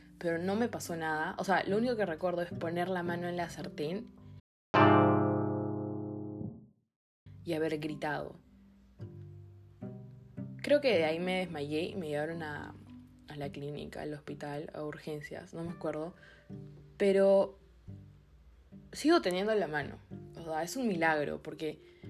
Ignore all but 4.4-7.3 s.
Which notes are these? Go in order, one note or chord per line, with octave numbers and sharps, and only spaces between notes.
G#2 C3 F3 C4 D5 A5